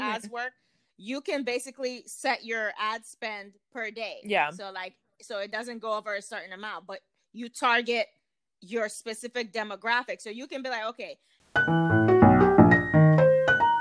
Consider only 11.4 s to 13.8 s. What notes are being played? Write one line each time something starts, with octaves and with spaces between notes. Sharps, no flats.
F#6
E3
A2
F#4
B1
G4
A#1
A#6
D#3
C5
F#6
A#5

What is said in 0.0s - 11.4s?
ads work you can basically set your ad spend per day Yeah. so like so it doesn't go over a certain amount but you target your specific demographic so you can be like okay